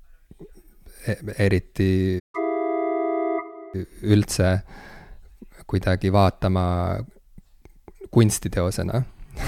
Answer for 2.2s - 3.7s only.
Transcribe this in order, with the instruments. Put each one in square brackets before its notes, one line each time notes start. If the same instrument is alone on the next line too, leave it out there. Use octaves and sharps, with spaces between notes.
[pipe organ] E4 G4 G#4 E5 F5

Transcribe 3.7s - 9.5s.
üldse äh, kuidagi vaatama kunstiteosena.